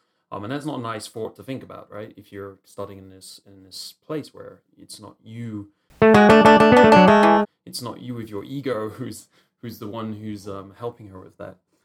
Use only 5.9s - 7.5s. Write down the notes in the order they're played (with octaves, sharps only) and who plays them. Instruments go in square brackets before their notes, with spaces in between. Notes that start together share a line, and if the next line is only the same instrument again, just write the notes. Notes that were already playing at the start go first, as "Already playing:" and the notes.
[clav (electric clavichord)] A3
[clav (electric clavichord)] G#3 [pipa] F#4
[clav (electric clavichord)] A3 [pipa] D4
[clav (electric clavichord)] A3 [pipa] D4
[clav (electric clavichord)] A3 [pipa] D4
[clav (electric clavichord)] B3 [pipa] D4
[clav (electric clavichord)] A3
[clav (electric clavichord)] F#3 [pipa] D4
[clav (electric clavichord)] G#3 [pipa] A3
[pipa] E3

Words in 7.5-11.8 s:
it's not you with your ego who's who's the one who's um, helping her with that.